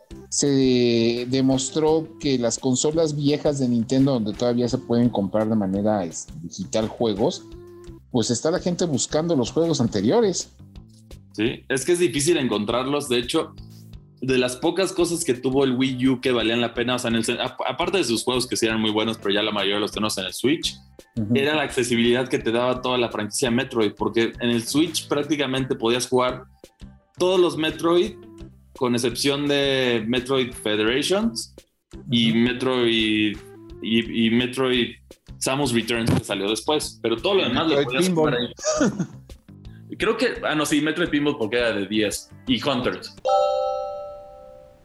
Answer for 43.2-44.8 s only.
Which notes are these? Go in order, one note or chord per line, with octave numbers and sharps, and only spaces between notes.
C5 D5 G5 E6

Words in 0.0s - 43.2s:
se demostró que las consolas viejas de Nintendo, donde todavía se pueden comprar de manera digital juegos, pues está la gente buscando los juegos anteriores. Sí, es que es difícil encontrarlos. De hecho, de las pocas cosas que tuvo el Wii U que valían la pena, o sea, en el, aparte de sus juegos que sí eran muy buenos, pero ya la mayoría de los tenemos en el Switch, era la accesibilidad que te daba toda la franquicia Metroid, porque en el Switch prácticamente podías jugar todos los Metroid, con excepción de Metroid Federations y Metroid y, Metroid Samus Returns que salió después, pero todo lo demás lo podías jugar ahí. Creo que, ah, no, sí, Metroid Pinball porque era de 10 y Hunters.